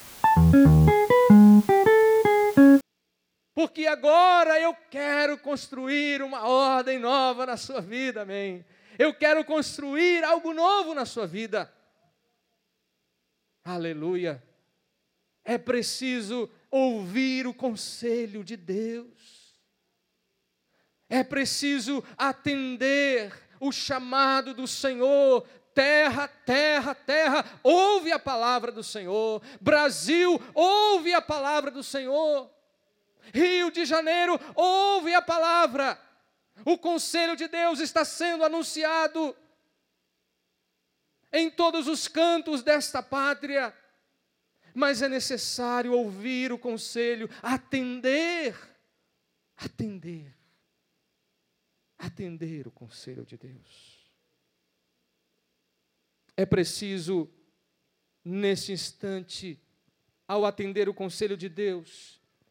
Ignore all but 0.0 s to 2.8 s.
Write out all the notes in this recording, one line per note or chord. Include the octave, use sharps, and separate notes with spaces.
A5
E2
C#4
D#2
G#4
B4
G#3
G4
A4
G#4
C#4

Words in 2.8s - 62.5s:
Porque agora eu quero construir uma ordem nova na sua vida, amém. Eu quero construir algo novo na sua vida. Aleluia. É preciso ouvir o conselho de Deus. É preciso atender o chamado do Senhor. Terra, terra, terra, ouve a palavra do Senhor. Brasil, ouve a palavra do Senhor. Rio de Janeiro, ouve a palavra. O conselho de Deus está sendo anunciado em todos os cantos desta pátria, mas é necessário ouvir o conselho, atender, atender, atender o conselho de Deus. É preciso, nesse instante, ao atender o conselho de Deus,